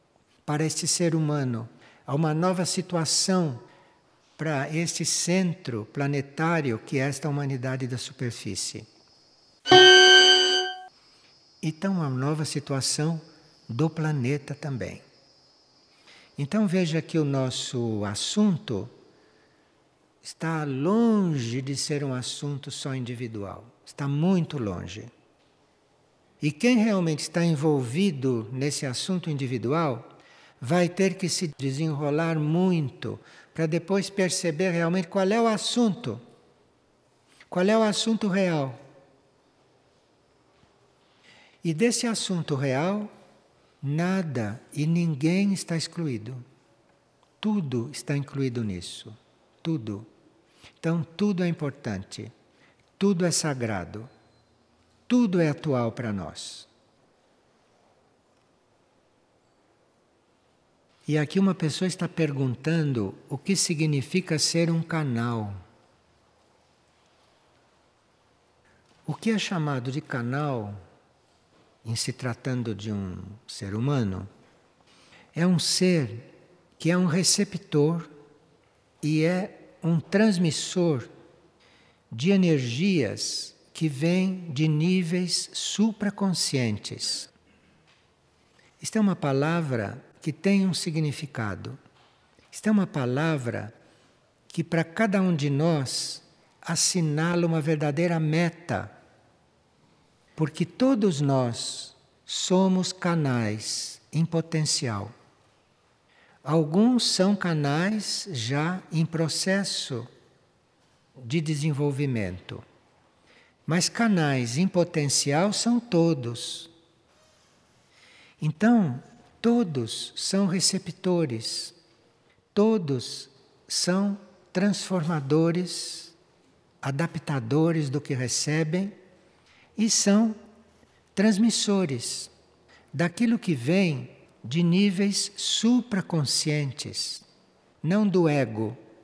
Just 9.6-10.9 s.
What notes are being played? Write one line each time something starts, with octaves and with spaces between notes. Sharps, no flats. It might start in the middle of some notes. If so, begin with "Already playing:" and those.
F#4 F#6 G6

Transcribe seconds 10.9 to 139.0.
Então, uma nova situação do planeta também. Então, veja que o nosso assunto está longe de ser um assunto só individual, está muito longe. E quem realmente está envolvido nesse assunto individual vai ter que se desenrolar muito para depois perceber realmente qual é o assunto. Qual é o assunto real? E desse assunto real, nada e ninguém está excluído. Tudo está incluído nisso. Tudo. Então, tudo é importante. Tudo é sagrado. Tudo é atual para nós. E aqui uma pessoa está perguntando o que significa ser um canal. O que é chamado de canal, em se tratando de um ser humano, é um ser que é um receptor e é um transmissor de energias que vêm de níveis supraconscientes. Isto é uma palavra que tem um significado. Isto é uma palavra que para cada um de nós assinala uma verdadeira meta. Porque todos nós somos canais em potencial. Alguns são canais já em processo de desenvolvimento. Mas canais em potencial são todos. Então, Todos são receptores, todos são transformadores, adaptadores do que recebem e são transmissores daquilo que vem de níveis supraconscientes, não do ego,